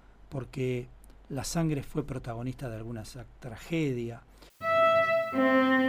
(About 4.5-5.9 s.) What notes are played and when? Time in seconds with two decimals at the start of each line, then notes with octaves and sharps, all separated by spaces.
4.64 E5
5.35 C4